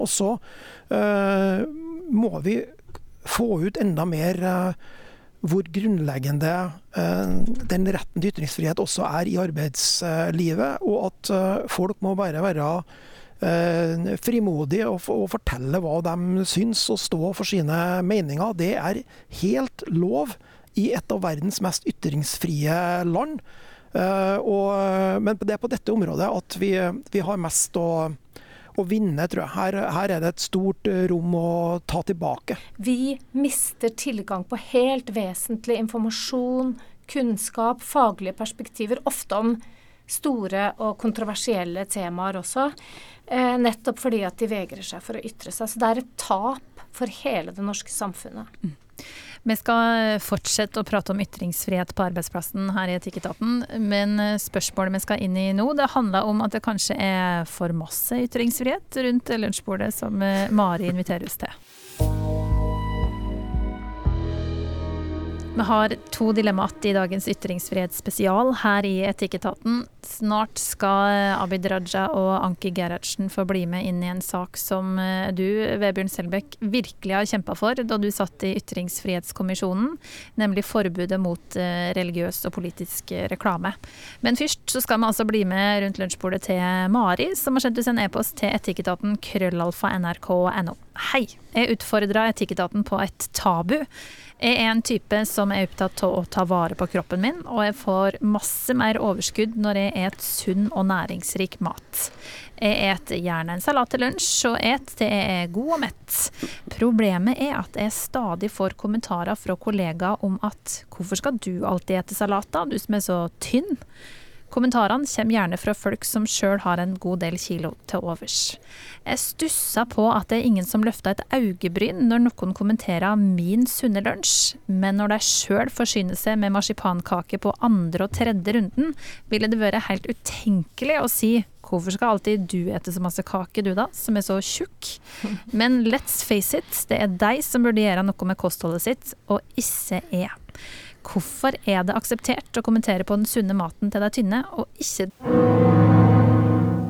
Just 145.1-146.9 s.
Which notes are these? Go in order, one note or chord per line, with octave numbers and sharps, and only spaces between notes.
E2 A2 D#3 F3 B3 C4